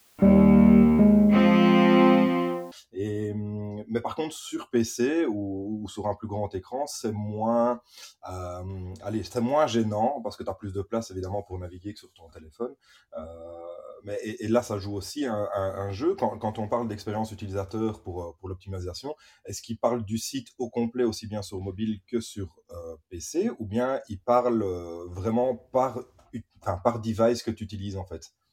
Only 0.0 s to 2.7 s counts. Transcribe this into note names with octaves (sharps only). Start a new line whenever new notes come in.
D#2 G3
G#3
F3 C4